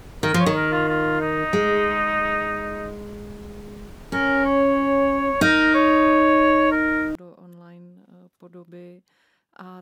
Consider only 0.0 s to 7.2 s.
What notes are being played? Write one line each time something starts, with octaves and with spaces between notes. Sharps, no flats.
D#3 A#4
F3 C#5
D#3
A#4
F4
F4
D#4
G#3
C#4 A#4
C#5
D#4 A#4
C#5
A#4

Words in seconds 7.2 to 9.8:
do online podoby, a